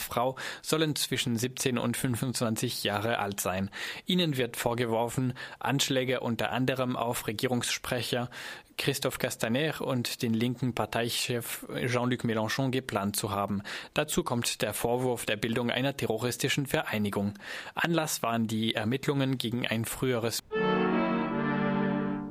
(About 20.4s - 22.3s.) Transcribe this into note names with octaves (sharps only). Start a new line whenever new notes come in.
D#3 F#3 A#3 C#4 A4
E4
D3 G3 A#3 D4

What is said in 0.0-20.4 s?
Frau, sollen zwischen 17 und 25 Jahre alt sein. Ihnen wird vorgeworfen, Anschläge unter anderem auf Regierungssprecher Christophe Castaner und den linken Parteichef Jean-Luc Mélenchon geplant zu haben. Dazu kommt der Vorwurf der Bildung einer terroristischen Vereinigung. Anlass waren die Ermittlungen gegen ein früheres